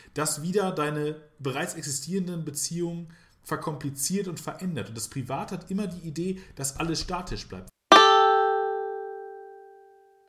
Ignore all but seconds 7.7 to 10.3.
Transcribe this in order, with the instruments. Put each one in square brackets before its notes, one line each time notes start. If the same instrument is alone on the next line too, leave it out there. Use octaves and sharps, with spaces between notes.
[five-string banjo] G4 A4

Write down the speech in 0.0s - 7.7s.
das wieder deine bereits existierenden Beziehungen verkompliziert und verändert. Und das Privat hat immer die Idee, dass alles statisch bleibt.